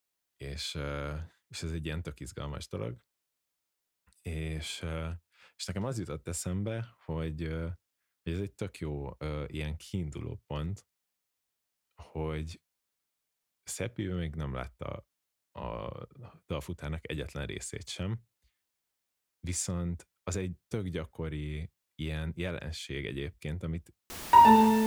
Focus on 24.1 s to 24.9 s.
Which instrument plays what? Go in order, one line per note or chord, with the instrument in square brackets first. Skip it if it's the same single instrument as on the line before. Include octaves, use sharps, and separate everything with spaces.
[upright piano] A#5
[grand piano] A3 [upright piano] A5